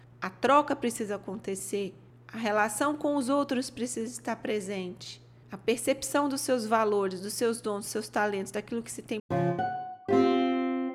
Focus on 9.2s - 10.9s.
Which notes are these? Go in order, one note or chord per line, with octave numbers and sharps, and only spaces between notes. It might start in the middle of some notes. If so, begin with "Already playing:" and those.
C#3 F3
F#5
C4 F4 G4